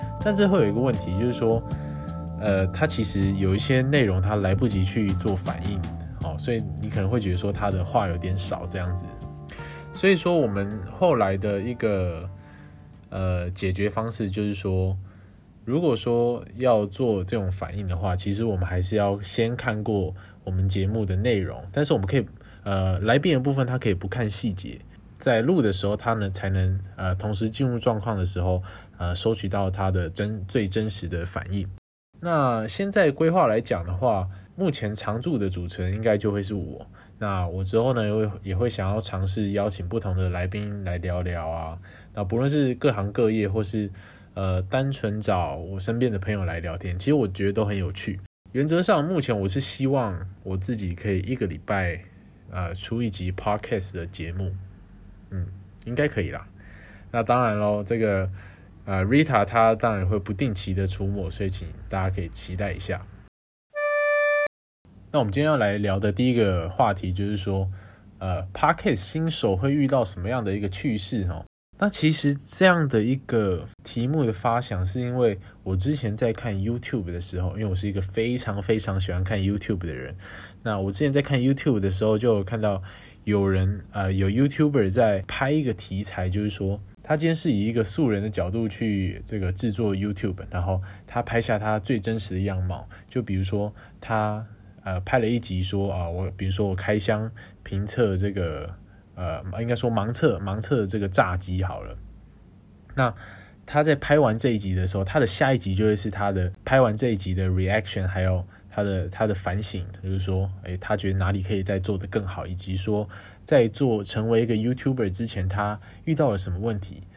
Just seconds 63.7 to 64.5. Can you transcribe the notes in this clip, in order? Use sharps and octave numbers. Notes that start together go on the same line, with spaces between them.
D5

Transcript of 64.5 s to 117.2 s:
那我们今天要来聊的第一个话题就是说。呃，Podcast 新手会遇到什么样的一个趣事哦？那其实这样的一个题目的发想，是因为我之前在看 YouTube 的时候，因为我是一个非常非常喜欢看 YouTube 的人。那我之前在看 YouTube 的时候，就看到 有人呃，有 YouTuber 在拍一个题材，就是说他今天是以一个素人的角度去这个制作 YouTube，然后他拍下他最真实的样貌，就比如说他。呃，拍了一集说啊，我比如说我开箱评测这个，呃，应该说盲测盲测这个炸鸡好了。那 他在拍完这一集的时候，他的下一集就会是他的拍完这一集的 reaction，还有他的他的反省，就是说，诶，他觉得哪里可以再做得更好，以及说 在做成为一个 YouTuber 之前，他遇到了什么问题。